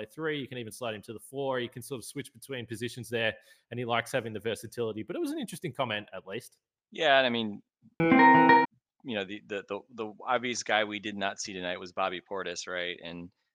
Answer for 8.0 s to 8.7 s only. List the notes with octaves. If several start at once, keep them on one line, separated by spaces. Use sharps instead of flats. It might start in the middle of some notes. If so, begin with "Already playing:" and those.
Already playing: E3
C4
A#4
E3
A#4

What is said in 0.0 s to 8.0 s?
three, you can even slide him to the four, he can sort of switch between positions there, and he likes having the versatility. But it was an interesting comment at least. Yeah, and I mean,